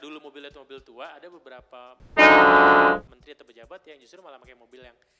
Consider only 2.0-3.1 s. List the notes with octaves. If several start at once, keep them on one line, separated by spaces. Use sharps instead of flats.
F#2 D3 F3 G#3 D#4